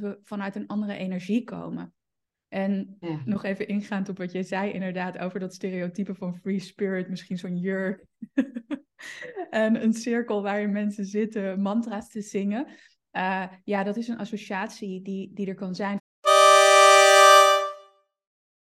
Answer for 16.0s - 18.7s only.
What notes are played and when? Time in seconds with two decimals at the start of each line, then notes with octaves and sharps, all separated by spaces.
16.27 G4 D5 D#5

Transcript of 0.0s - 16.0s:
we vanuit een andere energie komen. En nog even ingaand op wat jij zei, inderdaad, over dat stereotype van free spirit, misschien zo'n jurk. en een cirkel waarin mensen zitten mantra's te zingen. Uh, ja, dat is een associatie die, die er kan zijn.